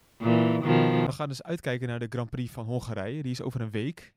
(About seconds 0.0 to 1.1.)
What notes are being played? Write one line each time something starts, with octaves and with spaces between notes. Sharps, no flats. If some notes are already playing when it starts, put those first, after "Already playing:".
A#2 E3
B2 D#3 F3